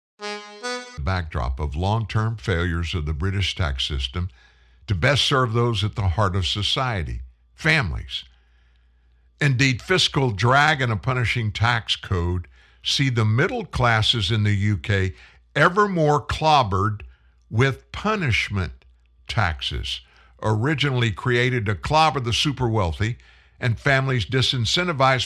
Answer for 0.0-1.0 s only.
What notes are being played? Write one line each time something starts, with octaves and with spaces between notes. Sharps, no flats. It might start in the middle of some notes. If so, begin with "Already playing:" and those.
G#3
B3